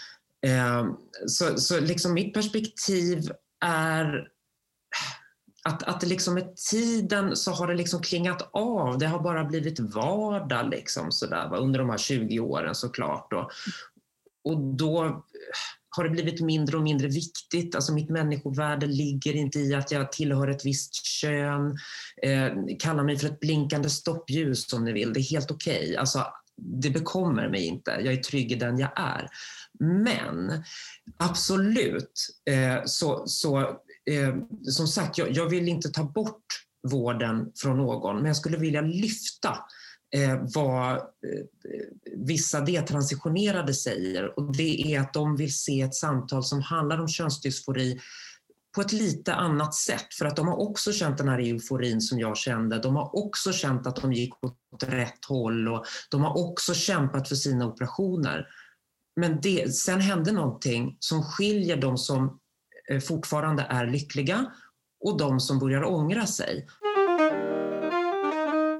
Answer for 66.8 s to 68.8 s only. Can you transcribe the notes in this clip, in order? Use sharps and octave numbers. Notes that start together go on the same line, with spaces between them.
G#4
G4
F4
D#4
D#3 G3 A#3 D4
D#4
D#4
D#4
F4
G4
D4
D#4
D4
D#4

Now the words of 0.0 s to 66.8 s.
Eh, så, så liksom mitt perspektiv är att, att det liksom med tiden så har det liksom klingat av. Det har bara blivit vardag liksom sådär, va? under de här 20 åren såklart. Och, och då eh, har det blivit mindre och mindre viktigt. Alltså mitt människovärde ligger inte i att jag tillhör ett visst kön. Eh, kalla mig för ett blinkande stoppljus om ni vill. Det är helt okej. Okay. Alltså, det bekommer mig inte. Jag är trygg i den jag är. Men absolut, eh, så, så eh, som sagt, jag, jag vill inte ta bort vården från någon, men jag skulle vilja lyfta eh, vad eh, vissa detransitionerade säger och det är att de vill se ett samtal som handlar om könsdysfori på ett lite annat sätt för att de har också känt den här euforin som jag kände. De har också känt att de gick åt rätt håll och de har också kämpat för sina operationer. Men det, sen hände någonting som skiljer de som Eh, fortfarande är lyckliga och de som börjar ångra sig.